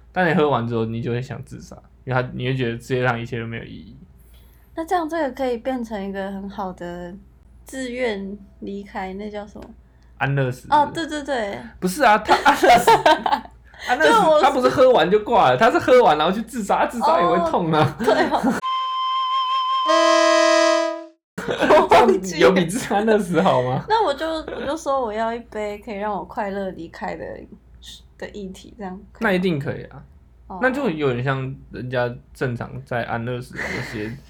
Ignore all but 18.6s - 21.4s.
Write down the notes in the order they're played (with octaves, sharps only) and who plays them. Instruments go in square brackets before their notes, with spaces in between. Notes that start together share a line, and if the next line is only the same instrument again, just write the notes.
[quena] C6
[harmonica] E4 D#5